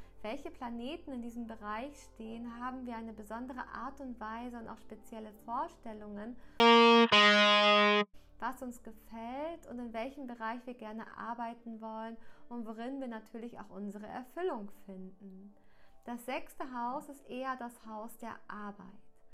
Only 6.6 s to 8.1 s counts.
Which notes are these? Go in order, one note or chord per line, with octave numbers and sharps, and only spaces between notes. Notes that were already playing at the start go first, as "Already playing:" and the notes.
Already playing: A#3
G#3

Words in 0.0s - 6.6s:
welche Planeten in diesem Bereich stehen, haben wir eine besondere Art und Weise und auch spezielle Vorstellungen,